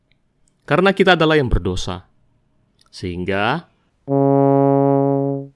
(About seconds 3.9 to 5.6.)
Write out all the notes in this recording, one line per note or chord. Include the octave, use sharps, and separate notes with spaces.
C#3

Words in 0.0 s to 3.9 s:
Karena kita adalah yang berdosa, sehingga